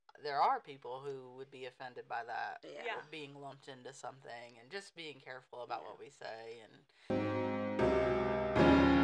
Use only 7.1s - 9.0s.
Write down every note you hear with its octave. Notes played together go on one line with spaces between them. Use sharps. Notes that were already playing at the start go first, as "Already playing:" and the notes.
Already playing: G#2 F#3 C4
C#2 C3 F#3
D#2 C#3 F3 G#3 C#4